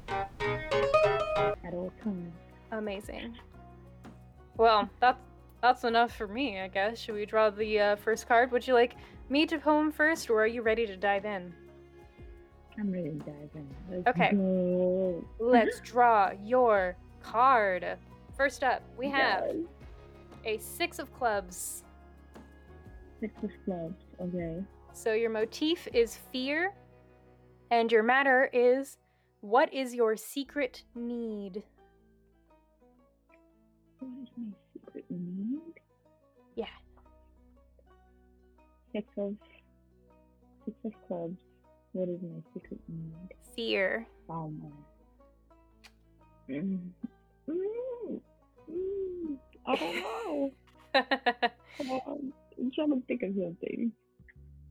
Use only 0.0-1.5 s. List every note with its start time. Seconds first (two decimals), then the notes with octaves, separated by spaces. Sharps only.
0.08 A#2 G3
0.40 B2 G#3 D#4
0.71 A#2 G#3 C#5
0.83 C#5
0.94 D#5
1.03 C#3 G3 E5
1.20 D#5
1.36 C#3 E3 G3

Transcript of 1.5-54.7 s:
at all times. Amazing. Well, that's that's enough for me, I guess. Should we draw the uh, first card? Would you like me to poem first, or are you ready to dive in? I'm ready to dive in. Let's okay. Go. Let's draw your card. First up, we have yes. A six of clubs. Six of clubs. Okay. So your motif is fear, and your matter is what is your secret need? What is my secret need? Yeah. Six of six of clubs. What is my secret need? Fear. Trauma. Mm. Mm. Mm. I don't know. um, I'm trying to think of something.